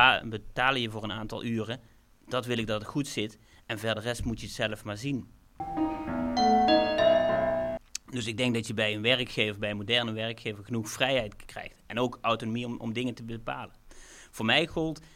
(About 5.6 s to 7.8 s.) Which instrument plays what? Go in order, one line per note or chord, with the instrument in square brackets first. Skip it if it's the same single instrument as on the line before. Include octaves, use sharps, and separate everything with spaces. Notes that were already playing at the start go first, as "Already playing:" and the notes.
Already playing: [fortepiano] E3 [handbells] G5
[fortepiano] D#4
E2
[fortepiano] A3 [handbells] F#5
[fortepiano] D#4 [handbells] D#5
[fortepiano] B1 [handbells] E5
[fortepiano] B1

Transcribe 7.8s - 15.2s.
Dus ik denk dat je bij een werkgever, bij een moderne werkgever, genoeg vrijheid krijgt. En ook autonomie om, om dingen te bepalen. Voor mij gold,